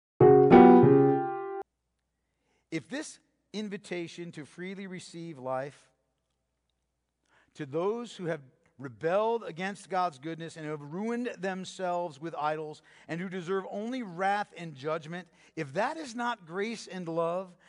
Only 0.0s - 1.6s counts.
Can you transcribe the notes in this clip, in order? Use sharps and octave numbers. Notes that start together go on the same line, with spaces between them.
C#3 F#4 G#4
F#3 B3 F4 G4
C#3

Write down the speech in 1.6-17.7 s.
If this invitation to freely receive life to those who have rebelled against God's goodness and have ruined themselves with idols and who deserve only wrath and judgment, if that is not grace and love,